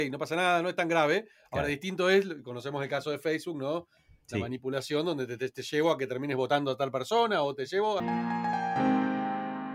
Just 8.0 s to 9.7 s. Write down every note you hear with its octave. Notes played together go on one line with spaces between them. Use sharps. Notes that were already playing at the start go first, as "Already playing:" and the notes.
Already playing: A#2 F3 A#3 A#5
G#5
G#5
G#5
G5
C3 D#3 G#3 C4 G5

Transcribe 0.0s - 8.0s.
no pasa nada, no es tan grave. Ahora, distinto es, conocemos el caso de Facebook, ¿no? La manipulación donde te, te, llevo a que termines votando a tal persona o te llevo